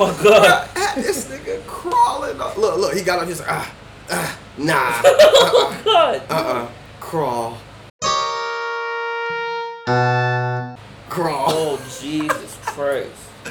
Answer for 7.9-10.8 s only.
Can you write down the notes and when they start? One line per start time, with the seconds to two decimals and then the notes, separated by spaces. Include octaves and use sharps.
8.02 G4 A#4 C#5 D#5
9.87 B2 A5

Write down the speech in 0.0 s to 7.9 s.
my God. I had this nigga crawling. Up. Look, look, he got up. He's like, ah, ah, nah, Oh god. uh, uh, crawl,